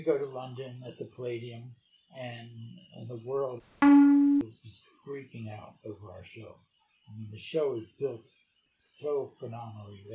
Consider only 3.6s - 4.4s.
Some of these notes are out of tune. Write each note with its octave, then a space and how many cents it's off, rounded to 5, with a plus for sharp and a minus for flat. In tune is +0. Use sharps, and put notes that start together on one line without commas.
C#4 +40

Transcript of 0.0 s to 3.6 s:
we go to London at the Palladium and, and the world